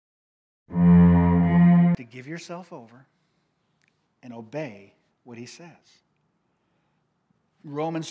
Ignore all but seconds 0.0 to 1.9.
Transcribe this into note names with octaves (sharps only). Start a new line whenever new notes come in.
F2
F3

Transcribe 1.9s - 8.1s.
to give yourself over and obey what he says. Romans